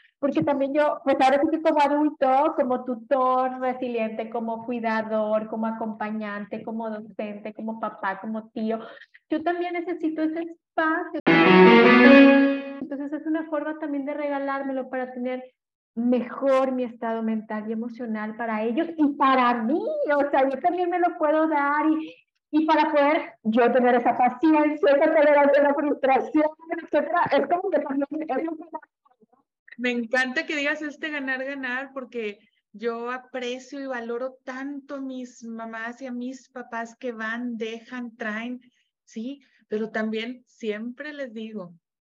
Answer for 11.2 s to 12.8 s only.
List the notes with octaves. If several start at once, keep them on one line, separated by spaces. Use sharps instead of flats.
E3
F#3
A#3
B3
C#4